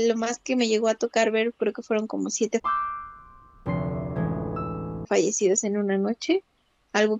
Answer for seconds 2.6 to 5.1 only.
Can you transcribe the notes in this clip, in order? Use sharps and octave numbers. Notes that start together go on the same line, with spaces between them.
C6 D6 E6 F#6 G6
F1 D2 C6 C7
A1 G#3 G#6
E6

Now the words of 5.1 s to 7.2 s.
fallecidos en una noche, algo